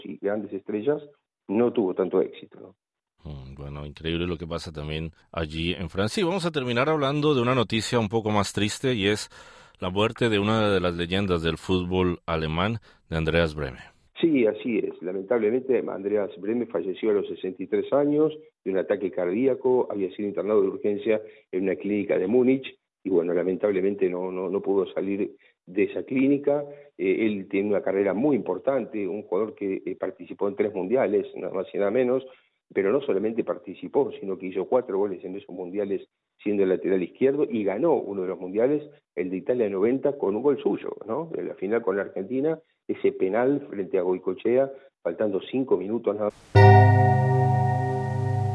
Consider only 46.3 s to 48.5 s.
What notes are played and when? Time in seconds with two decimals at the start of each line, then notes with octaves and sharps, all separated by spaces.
46.55 G#2 C3 G4 F#5 A#5 A#6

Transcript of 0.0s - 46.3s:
y grandes estrellas, no tuvo tanto éxito. Mm, bueno, increíble lo que pasa también allí en Francia. Y vamos a terminar hablando de una noticia un poco más triste y es la muerte de una de las leyendas del fútbol alemán, de Andreas Breme. Sí, así es. Lamentablemente, Andreas Breme falleció a los 63 años de un ataque cardíaco, había sido internado de urgencia en una clínica de Múnich y bueno, lamentablemente no, no, no pudo salir de esa clínica. Eh, él tiene una carrera muy importante, un jugador que eh, participó en tres mundiales, nada más y nada menos, pero no solamente participó, sino que hizo cuatro goles en esos mundiales siendo el lateral izquierdo y ganó uno de los mundiales, el de Italia 90, con un gol suyo, ¿no? En la final con la Argentina, ese penal frente a Goicochea, faltando cinco minutos nada